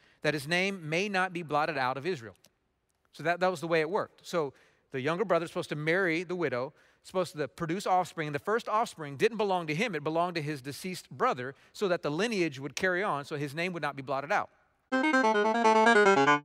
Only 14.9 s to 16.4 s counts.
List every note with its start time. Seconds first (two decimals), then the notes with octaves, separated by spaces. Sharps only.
14.92 C4
15.03 D#4
15.13 C4
15.23 A3
15.34 G#3
15.44 A3
15.54 A#3
15.64 A3
15.74 A3
15.86 A#3
15.95 G#3
16.05 G3
16.16 C#3
16.26 D3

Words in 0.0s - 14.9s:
that his name may not be blotted out of Israel. So that, that was the way it worked. So the younger brother is supposed to marry the widow, supposed to produce offspring. And the first offspring didn't belong to him, it belonged to his deceased brother, so that the lineage would carry on, so his name would not be blotted out.